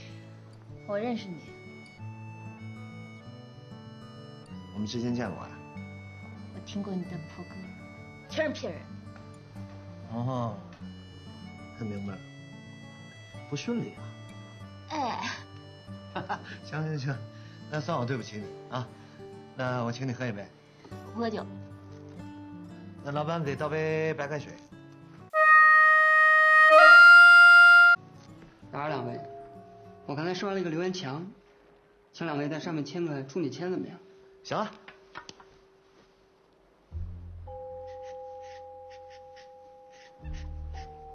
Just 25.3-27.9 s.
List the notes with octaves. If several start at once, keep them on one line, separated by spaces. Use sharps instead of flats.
D#5
D#5
F5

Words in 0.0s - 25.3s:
我认识你。我们之前见过啊？我听过你的破歌，全是骗人的。哦，看明白了，不顺利啊。哎，行行行，那算我对不起你啊。那我请你喝一杯。不喝酒。那老板给倒杯白开水。